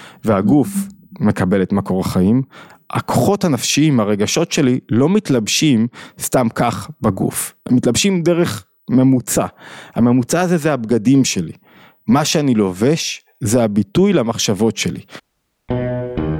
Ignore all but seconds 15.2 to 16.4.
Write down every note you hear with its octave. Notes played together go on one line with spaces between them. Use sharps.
B2
D#2